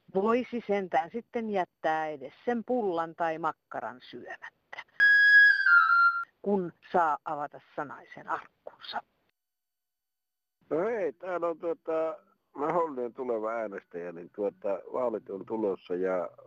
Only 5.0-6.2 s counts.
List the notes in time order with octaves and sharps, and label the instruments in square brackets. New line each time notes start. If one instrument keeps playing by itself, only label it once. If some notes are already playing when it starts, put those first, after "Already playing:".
Already playing: [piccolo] G#6
G6
F6
E6
F6